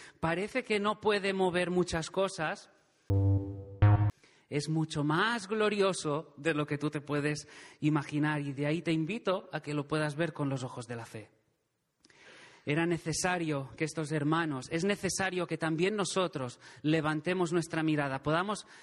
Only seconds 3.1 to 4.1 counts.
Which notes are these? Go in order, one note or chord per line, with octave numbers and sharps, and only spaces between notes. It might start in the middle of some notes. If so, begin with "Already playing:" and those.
Already playing: G2
G#2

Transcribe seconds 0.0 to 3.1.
parece que no puede mover muchas cosas,